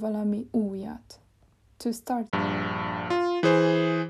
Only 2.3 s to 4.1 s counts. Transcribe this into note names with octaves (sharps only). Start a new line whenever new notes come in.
A#1 G2
F4
E3 G#4 C5